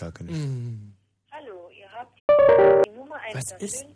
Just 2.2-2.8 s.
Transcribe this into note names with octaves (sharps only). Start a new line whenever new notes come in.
D5
C#5
A#4
G4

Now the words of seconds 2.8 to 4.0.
die Nummer eines Was der ist